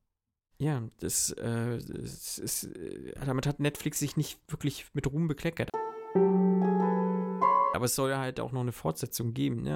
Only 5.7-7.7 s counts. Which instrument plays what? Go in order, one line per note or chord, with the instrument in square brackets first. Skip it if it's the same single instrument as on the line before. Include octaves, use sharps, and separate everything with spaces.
[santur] A4
[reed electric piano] F#3 G4
[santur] G#4 G#5
A4 B4
C#5 B5 C6